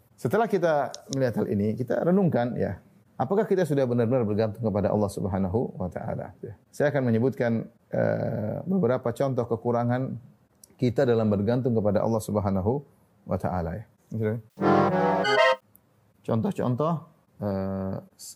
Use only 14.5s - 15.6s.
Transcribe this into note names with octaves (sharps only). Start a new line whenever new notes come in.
G#2 D3 D#3 F3 G3
G2 E3 F#3
C3 G#4 F#6 G6
C5 D#5 E5 A#5 C6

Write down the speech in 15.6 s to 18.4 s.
Contoh-contoh uh,